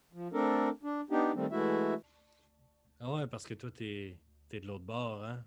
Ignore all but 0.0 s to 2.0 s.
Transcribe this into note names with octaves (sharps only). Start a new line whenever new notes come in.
F3
A3 C4 D4 A4 A#4
D4
B3 D4 D#4 G4
D#3 G3 A3 C4
E3 G#3 A3 E4 F#4 E5